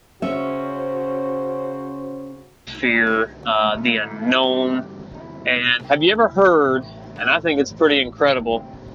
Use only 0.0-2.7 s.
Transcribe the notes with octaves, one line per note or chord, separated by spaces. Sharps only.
C#3 C#4 F#4 C5 E5